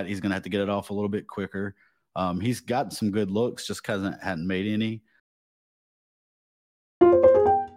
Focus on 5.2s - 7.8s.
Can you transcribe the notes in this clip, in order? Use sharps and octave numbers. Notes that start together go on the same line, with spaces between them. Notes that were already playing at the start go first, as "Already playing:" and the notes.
F4
C5
C5
G#4
G5